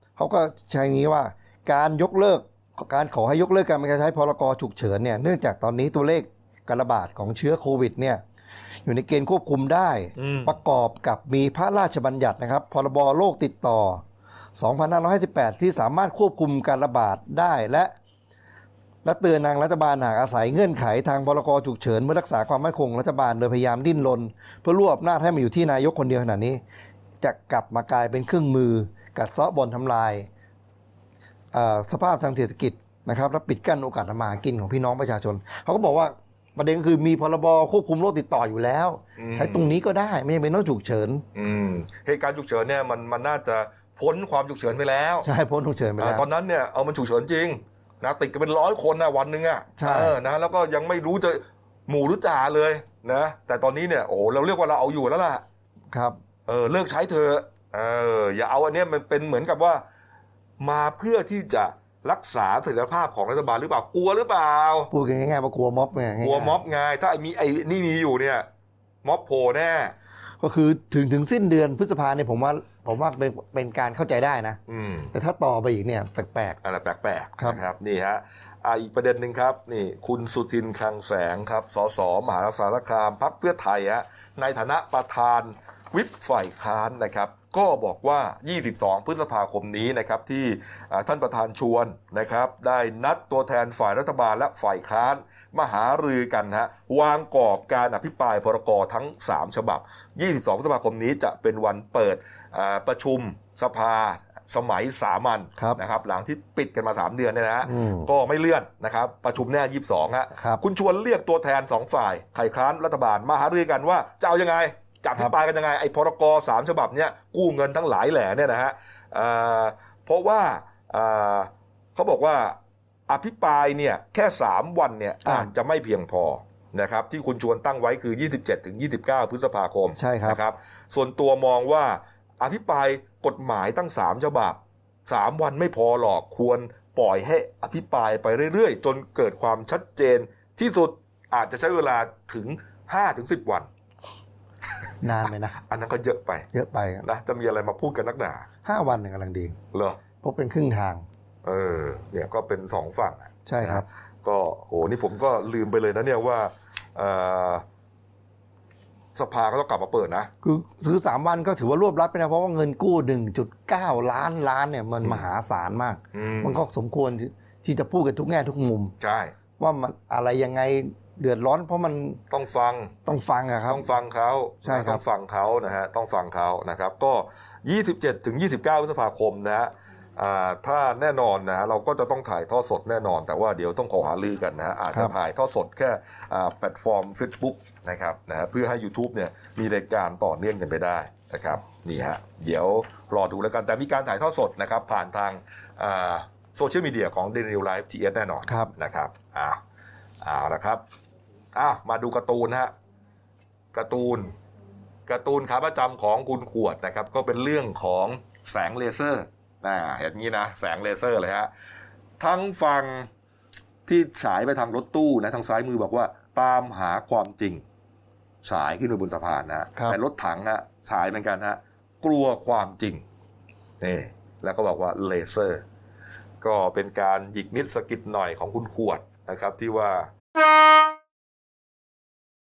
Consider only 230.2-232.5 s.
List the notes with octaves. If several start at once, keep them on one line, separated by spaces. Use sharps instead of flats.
D#4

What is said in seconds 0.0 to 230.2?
เขาก็ใช้งี้ว่าการยกเลิกการขอให้ยกเลิกการบังคับใช้พรกฉุกเฉินเนี่ยเนื่องจากตอนนี้ตัวเลขการระบาดของเชื้อโควิดเนี่ยอยู่ในเกณฑ์ควบคุมได้อืมประกอบกับมีพระราชบัญญัตินะครับ พรบโรคติดต่อ 2558 ที่สามารถควบคุมการระบาดได้และ และเตือนทางรัฐบาลหากอาศัยเงื่อนไขทางพรกฉุกเฉินเมื่อรักษาความมั่นคงของรัฐบาลโดยพยายามดิ้นรนเพื่อรวบอำนาจให้มาอยู่ที่นายกคนเดียวขนาดนี้จะกลับมากลายเป็นเครื่องมือกัดเซาะบนทำลายเอ่อสภาพทางเศรษฐกิจนะครับและปิดกั้นโอกาสทำมาหากินของพี่น้องประชาชนเขาก็บอกว่าประเด็นก็คือมีพรบควบคุมโรคติดต่ออยู่แล้วอืมใช้ตรงนี้ก็ได้ไม่จำเป็นต้องฉุกเฉินอืมเหตุการณ์ฉุกเฉินเนี่ยมันมันน่าจะพ้นความฉุกเฉินไปแล้ว ใช่พ้นฉุกเฉินไปแล้วอ่าตอนนั้นเนี่ยเอามันฉุกเฉินจริงนะติดกันเป็นร้อยคนนะวันหนึ่งอะใช่เออนะแล้วก็ยังไม่รู้จะหมู่หรือจ่าเลยนะแต่ตอนนี้เนี่ยโอ้โหเราเรียกว่าเราเอาอยู่แล้วล่ะครับเออเลิกใช้เถอะเอออย่าเอาอันเนี้ยมันเป็นเหมือนกับว่ามาเพื่อที่จะรักษาเสถียรภาพของรัฐบาลหรือเปล่ากลัวหรือเปล่าพูดกันง่ายๆว่ากลัวม็อบไงกลัวม็อบไงถ้าไอ้มีไอ้นี่มีอยู่เนี่ยม็อบโผล่แน่ก็คือถึงถึงสิ้นเดือนพฤษภาเนี่ยผมว่าผมว่าเป็นเป็นการเข้าใจได้นะ อืมแต่ถ้าต่อไปอีกเนี่ยแปลก อะไรแปลกครับๆนะครับนี่ฮะอ่าอีกประเด็นหนึ่งครับนี่คุณสุทินคลังแสงครับสสมหาสารคามพักเพื่อไทยฮะในฐานะประธานวิปฝ่ายค้านนะครับก็บอกว่า 22 พฤษภาคมนี้นะครับที่ อ่าท่านประธานชวนนะครับ ได้นัดตัวแทนฝ่ายรัฐบาลและฝ่ายค้านมาหารือกันฮะ วางกรอบการอภิปรายพรกทั้ง 3 ฉบับ 22 พฤษภาคมนี้จะเป็นวันเปิด อ่าประชุมสภา สมัยสามัญครับนะครับหลังที่ปิดกันมา 3 เดือนเนี่ยนะฮะอืมก็ไม่เลื่อนนะครับประชุมแน่ยี่สิบสองฮะครับคุณชวนเรียกตัวแทนสองฝ่ายไข่ค้านรัฐบาลมาหารือกันว่าจะเอายังไง จะอภิปรายกันยังไงไอ้พรกสามฉบับเนี้ยกู้เงินทั้งหลายแหล่เนี่ยนะฮะเอ่อเพราะว่าเอ่อเขาบอกว่า อภิปรายเนี่ยแค่ 3 วันเนี่ยครับอาจจะไม่เพียงพอ นะครับที่คุณชวนตั้งไว้คือ 27 ถึง 29 พฤษภาคมใช่ครับนะครับ ส่วนตัวมองว่าอภิปราย กฎหมายตั้ง 3 ฉบับ 3 วันไม่พอหรอกควร ปล่อยให้อภิปรายไปเรื่อยๆ จนเกิดความชัดเจนที่สุดอาจจะใช้เวลาถึง 5ถึง10 วัน นานไหมนะ อันนั้นก็เยอะไป เยอะไปครับนะจะมีอะไรมาพูดกันนักหนาห้าวันเนี่ยกำลังดีเหรอพบเป็นครึ่งทางเออเนี่ยก็เป็นสองฝั่งอะใช่ครับนะก็โหนี่ผมก็ลืมไปเลยนะเนี่ยว่าเอ่อสภาก็ต้องกลับมาเปิดนะ คือซื้อสามวันก็ถือว่ารวบรัดไปนะ เพราะว่าเงินกู้หนึ่งจุดเก้าล้านล้านเนี่ยมันอืมมหาศาลมากอืมมันก็สมควรที่ที่จะพูดกันทุกแง่ทุกมุม ใช่ว่ามันอะไรยังไงเดือดร้อนเพราะมันต้องฟังต้องฟังอะครับต้องฟังเขาใช่ครับต้องฟังเขานะฮะต้องฟังเขานะครับ ก็ 27 ถึง 29พฤษภาคมนะฮะ อ่าถ้าแน่นอนนะฮะเราก็จะต้องถ่ายทอดสดแน่นอน แต่ว่าเดี๋ยวต้องขอหาลือกันนะฮะอาจจะถ่ายทอดสดแค่ อ่าแพลตฟอร์ม Facebook นะครับนะฮะเพื่อให้ YouTube เนี่ยมีรายการต่อเนื่องกันไปได้ นะครับนี่ฮะเดี๋ยวรอดูแล้วกันแต่มีการถ่ายทอดสดนะครับผ่านทาง โซเชียลมีเดียของ Dailynews Live TH แน่นอนครับนะครับอ้าว เอาละครับอ้าวมาดูการ์ตูนฮะการ์ตูนการ์ตูนขาประจำของคุณขวดนะครับ ก็เป็นเรื่องของแสงเลเซอร์อ่าเห็นงี้นะแสงเลเซอร์เลยฮะทั้งฝั่งที่ฉายไปทางรถตู้นะทางซ้ายมือบอกว่าตามหาความจริงฉายขึ้นไปบนสะพานนะฮะครับแต่รถถังฮะฉายเหมือนกันฮะกลัวความจริงนี่แล้วก็บอกว่าเลเซอร์ก็เป็นการหยิกนิดสะกิดหน่อยของคุณขวดนะครับ ที่ว่า